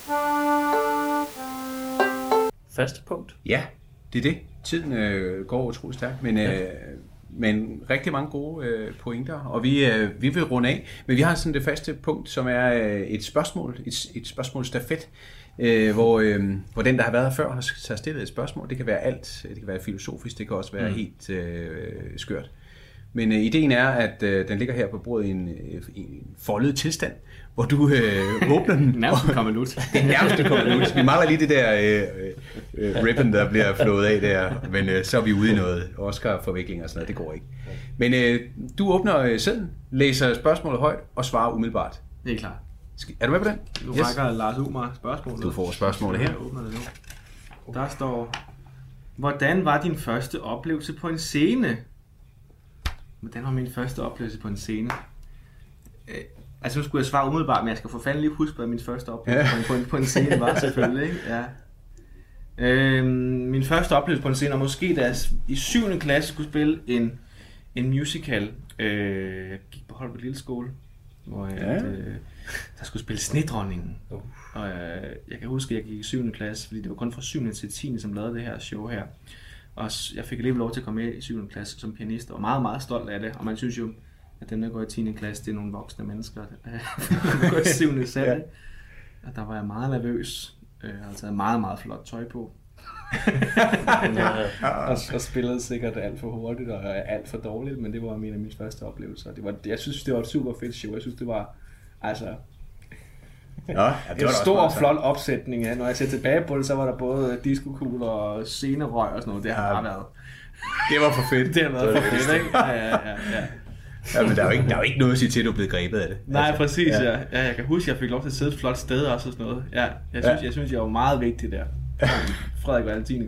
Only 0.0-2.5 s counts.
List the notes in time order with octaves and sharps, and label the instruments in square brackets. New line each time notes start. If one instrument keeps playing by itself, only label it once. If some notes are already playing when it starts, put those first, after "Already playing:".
[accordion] D4
[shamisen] A4
[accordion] C4
[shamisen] G4
A4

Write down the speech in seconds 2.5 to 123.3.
faste punkt. Ja, det er det. Tiden øh, går utrolig stærkt, men, øh, men rigtig mange gode øh, pointer, og vi, øh, vi vil runde af. Men vi har sådan det faste punkt, som er øh, et spørgsmål, et, et spørgsmål stafet, øh, hvor, øh, hvor den, der har været her før, har har stillet et spørgsmål. Det kan være alt. Det kan være filosofisk, det kan også være mm. helt øh, skørt. Men øh, ideen er, at øh, den ligger her på bordet i en, øh, en foldet tilstand, hvor du øh, åbner den. Nærmest kommer ud. Det er nærmest kommet ud. Vi mangler lige det der øh, øh, ribbon, der bliver flået af der, men øh, så er vi ude i noget Oscar-forvikling og sådan noget. Det går ikke. Men øh, du åbner øh, sæden, læser spørgsmålet højt og svarer umiddelbart. Det er klart. Er du med på den? Du yes. rækker Lars Umar spørgsmålet. Du får spørgsmålet her. Jeg åbner det nu. Der står, hvordan var din første oplevelse på en scene? Hvordan var min første oplevelse på en scene? Øh, altså nu skulle jeg svare umiddelbart, men jeg skal for fanden lige huske, hvad min første oplevelse Ja. på, en, på en scene var selvfølgelig. Ikke? Ja. Øhm, min første oplevelse på en scene var måske, da jeg i 7. klasse skulle spille en, en musical. Øh, jeg gik på Holbæk Lille Skole, hvor jeg, Ja. ja. øh, der skulle spille Snedronningen. Uh. Og øh, jeg kan huske, at jeg gik i 7. klasse, fordi det var kun fra 7. til 10. som lavede det her show her. Og jeg fik alligevel lov til at komme med i 7. klasse som pianist, og var meget, meget stolt af det. Og man synes jo, at dem, der går i 10. klasse, det er nogle voksne mennesker. der går i 7. selv. Ja. ja. Og der var jeg meget nervøs. Øh, Jeg havde taget meget, meget flot tøj på. Øh, Og, og spillede sikkert alt for hurtigt og alt for dårligt, men det var en af mine første oplevelser. Det var, jeg synes, det var et super fedt show. Jeg synes, det var altså, Nå, ja, det var en stor, flot opsætning. Ja. Når jeg ser tilbage på det, så var der både diskokugler og scenerøg og sådan noget. Det har Ja. bare været. Det var for fedt. Det har været for fedt, ikke? Ja, ja, ja, ja. Ja, men der er, jo ikke, der er jo ikke noget at sige til, at du er blevet grebet af det. Nej, præcis, ja. ja. ja. Jeg kan huske, at jeg fik lov til at sidde et flot sted også og sådan noget. Ja, jeg synes, Ja. ja. jeg, synes jeg var meget vigtig der. Frederik var alle 10.